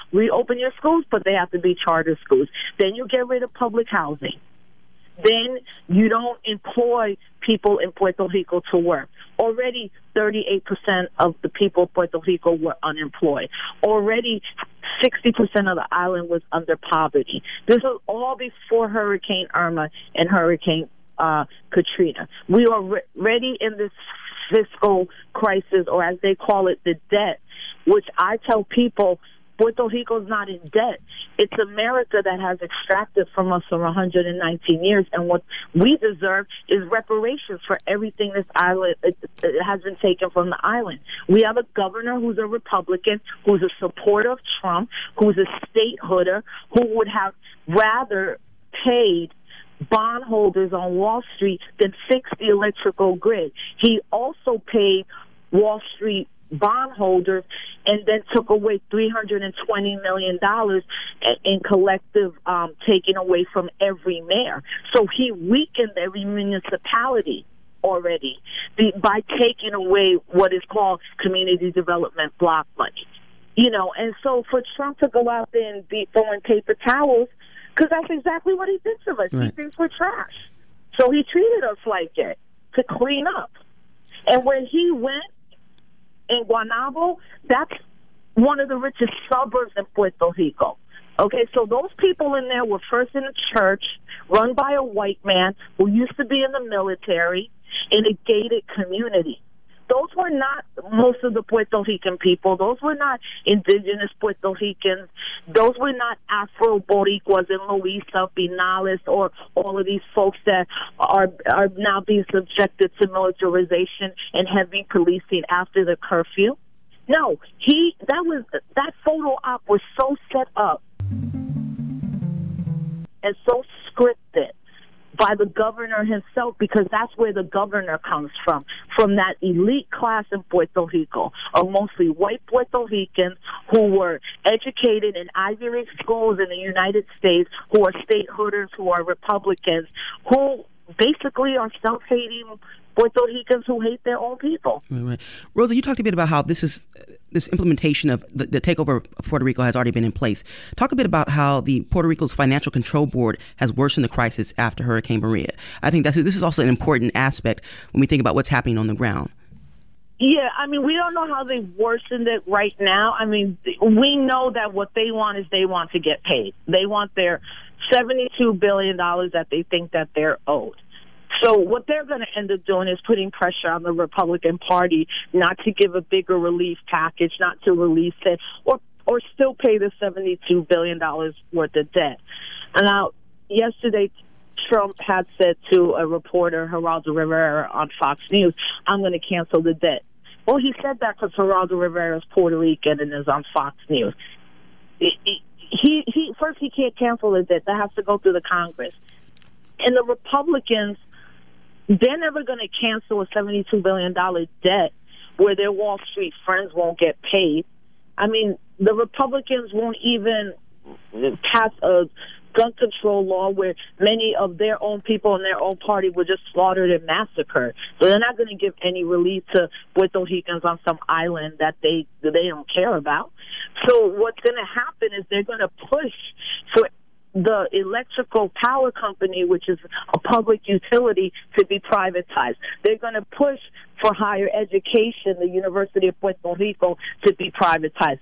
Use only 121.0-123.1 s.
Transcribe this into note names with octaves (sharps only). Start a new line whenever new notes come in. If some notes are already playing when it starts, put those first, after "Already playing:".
Already playing: G2
A3 C4
D3 A#3
A3 C4
D3
A3 C4
D3 A#3
C4
D3 G3 A#3
G3
D3 F3
G2
F3
D3 E3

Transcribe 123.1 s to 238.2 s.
and so scripted by the governor himself because that's where the governor comes from, from that elite class in Puerto Rico of mostly white Puerto Ricans who were educated in Ivy League schools in the United States, who are statehooders, who are Republicans, who basically are self-hating Puerto Ricans who hate their own people. Right, right. Rosa, you talked a bit about how this is this implementation of the, the, takeover of Puerto Rico has already been in place. Talk a bit about how the Puerto Rico's Financial Control Board has worsened the crisis after Hurricane Maria. I think that's this is also an important aspect when we think about what's happening on the ground. Yeah, I mean, we don't know how they worsened it right now. I mean, we know that what they want is they want to get paid. They want their $72 billion that they think that they're owed. So what they're going to end up doing is putting pressure on the Republican Party not to give a bigger relief package, not to release it, or or still pay the seventy-two billion dollars worth of debt. And now, yesterday, Trump had said to a reporter, Geraldo Rivera, on Fox News, "I'm going to cancel the debt." Well, he said that because Geraldo Rivera is Puerto Rican and is on Fox News. He, he, he first he can't cancel the debt; that has to go through the Congress. And the Republicans they're never going to cancel a $72 billion debt where their Wall Street friends won't get paid. I mean, the Republicans won't even pass a gun control law where many of their own people in their own party were just slaughtered and massacred. So they're not going to give any relief to Puerto Ricans on some island that they they don't care about. So what's going to happen is they're going to push for the electrical power company, which is a public utility, to be privatized. They're going to push for higher education, the University of Puerto Rico, to be privatized.